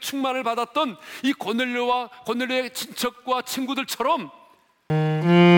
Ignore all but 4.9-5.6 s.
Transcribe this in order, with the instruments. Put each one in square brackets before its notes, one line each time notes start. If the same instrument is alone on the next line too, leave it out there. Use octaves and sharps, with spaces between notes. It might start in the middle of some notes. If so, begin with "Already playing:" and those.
Already playing: [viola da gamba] D#3
F3